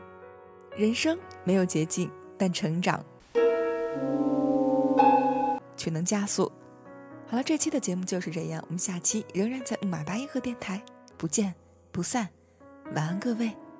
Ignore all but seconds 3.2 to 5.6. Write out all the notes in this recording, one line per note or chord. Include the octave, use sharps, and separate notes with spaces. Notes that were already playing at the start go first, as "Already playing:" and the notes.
E4 A#4
C#3 C4 D4
B4 G#5 A5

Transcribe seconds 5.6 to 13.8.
却能加速。好了，这期的节目就是这样，我们下期仍然在马八音盒电台，不见不散。晚安，各位，